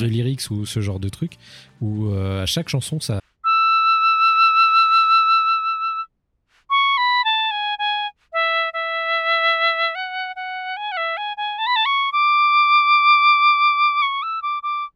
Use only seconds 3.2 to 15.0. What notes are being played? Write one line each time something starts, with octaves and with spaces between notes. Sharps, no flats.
E6
C#6
B5
A5
G#5
G#5
E5
E5
F#5
F#5
G#5
F#5
E5
G#5
G#5
A5
B5
A5
C#6
D6
C#6
E6
D6
D6